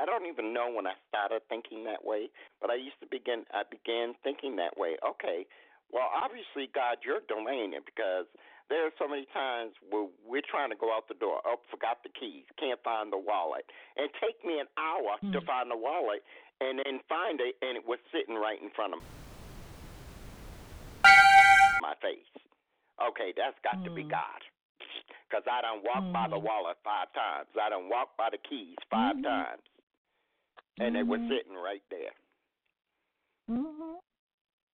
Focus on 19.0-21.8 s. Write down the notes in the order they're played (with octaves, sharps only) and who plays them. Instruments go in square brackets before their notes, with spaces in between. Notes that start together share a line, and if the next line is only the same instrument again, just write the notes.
[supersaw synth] G5 [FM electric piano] F6 B6 C#7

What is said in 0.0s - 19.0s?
don't even know when I started thinking that way, but I used to begin. I began thinking that way. Okay, well, obviously, God, you're delaying it because there are so many times where we're trying to go out the door. Oh, forgot the keys, can't find the wallet, and take me an hour to Hmm. find the wallet, and then find it, and it was sitting right in front of